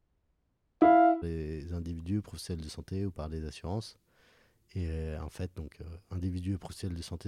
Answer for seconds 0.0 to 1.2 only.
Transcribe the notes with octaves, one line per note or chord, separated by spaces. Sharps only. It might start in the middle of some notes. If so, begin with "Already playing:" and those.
E4 F5